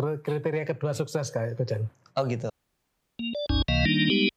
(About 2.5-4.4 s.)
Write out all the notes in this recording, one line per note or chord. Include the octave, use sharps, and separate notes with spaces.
A#3
D5
G1 C#2 G2 C#4 D#4 G#5
C#2 C3 E3 A#3 D#5 F5
D#3 G3 A#3 D4 D#4
G3 G#3 B3 D#4 G4